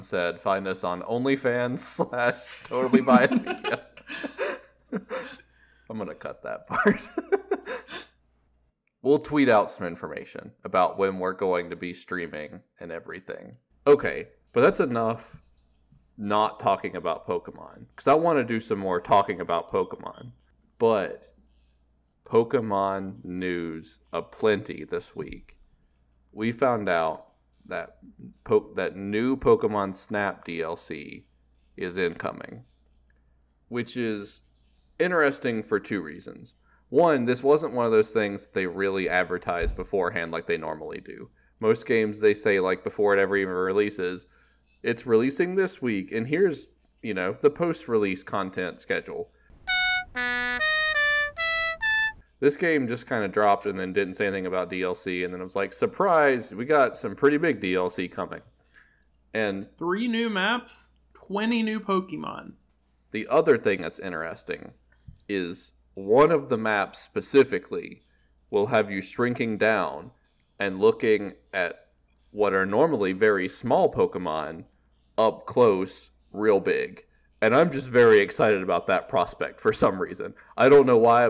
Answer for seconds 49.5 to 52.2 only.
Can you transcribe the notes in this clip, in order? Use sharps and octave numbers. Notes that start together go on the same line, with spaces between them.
F#5
B3
D#5
D5
E5
A5